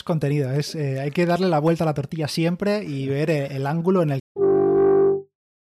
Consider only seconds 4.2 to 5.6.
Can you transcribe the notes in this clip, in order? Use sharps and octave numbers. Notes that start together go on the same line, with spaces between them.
G2 D3 F4 G4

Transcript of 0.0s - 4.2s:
contenido. Es, eh, hay que darle la vuelta a la tortilla siempre y ver eh, el ángulo en el